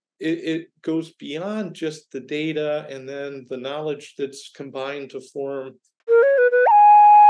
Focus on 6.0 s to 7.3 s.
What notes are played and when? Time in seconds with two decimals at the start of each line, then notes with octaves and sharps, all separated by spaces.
6.09 A#4
6.23 C#5
6.38 B4
6.51 B4
6.67 A#5
6.71 G#5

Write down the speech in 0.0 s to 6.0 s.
it, it goes beyond just the data and then the knowledge that's combined to form